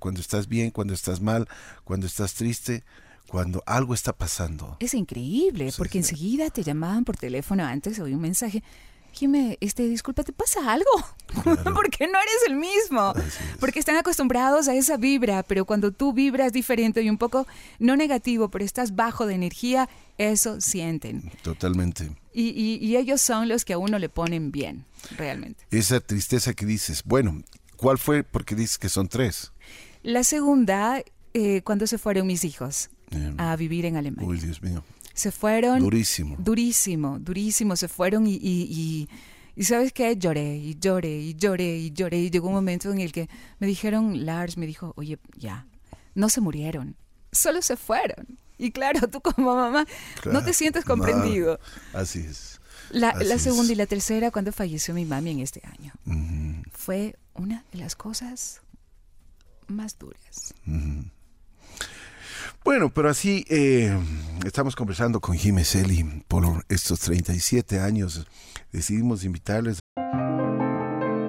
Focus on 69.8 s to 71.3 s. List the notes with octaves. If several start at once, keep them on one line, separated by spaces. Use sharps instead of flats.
C4 F5
C3
D#5
D#3
C5
A3
C4 A4
C3
A4
D#3
A3 C5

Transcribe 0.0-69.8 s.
cuando estás bien, cuando estás mal, cuando estás triste, cuando algo está pasando. Es increíble, porque enseguida te llamaban por teléfono antes, oí un mensaje Jimé, este, disculpa, ¿te pasa algo? Porque no eres el mismo. Porque están acostumbrados a esa vibra, pero cuando tú vibras diferente y un poco, no negativo, pero estás bajo de energía, eso sienten. Totalmente. Y, ellos son los que a uno le ponen bien, realmente. Esa tristeza que dices, bueno, ¿cuál fue? Porque dices que son tres. La segunda, eh, cuando se fueron mis hijos a vivir en Alemania. Uy, Dios mío. Se fueron. Durísimo. Durísimo, durísimo. Se fueron y, y, y, ¿sabes qué? Lloré y lloré y lloré y lloré. Y llegó un momento en el que me dijeron, Lars me dijo, oye, ya, no se murieron, solo se fueron. Y claro, tú como mamá no te sientes comprendido. así es. La, la segunda y la tercera, cuando falleció mi mami en este año, fue una de las cosas más duras. Bueno, pero así eh, estamos conversando con Eli por estos 37 años. Decidimos invitarles